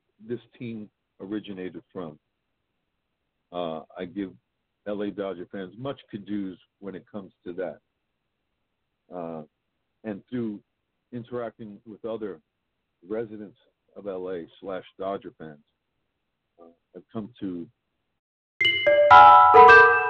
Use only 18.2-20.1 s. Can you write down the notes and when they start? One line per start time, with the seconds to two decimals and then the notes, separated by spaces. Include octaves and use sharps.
18.61 C7 F#7
18.87 D5
19.11 F#5 G#5 B5 E6 F6
19.54 A4 A#4 F#5 B5
19.68 D6 G6 E7